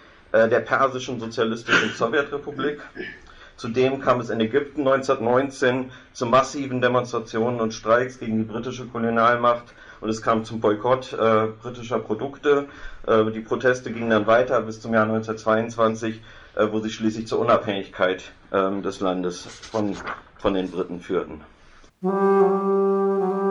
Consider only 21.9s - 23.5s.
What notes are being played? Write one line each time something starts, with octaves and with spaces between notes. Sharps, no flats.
F#3
G3
F#3
G3
F#3
G3